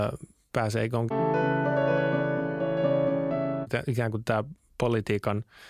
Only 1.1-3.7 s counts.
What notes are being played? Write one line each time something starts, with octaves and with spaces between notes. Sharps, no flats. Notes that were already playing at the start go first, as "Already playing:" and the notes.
Already playing: C#3 A3 G4 A4
E3
B4
C#3
E3 D5
C#5
E3 B4
C#5
C#3 D5
C#3
E3 C#5
C#5
C#3 D5
C#3 D5
C#3 E5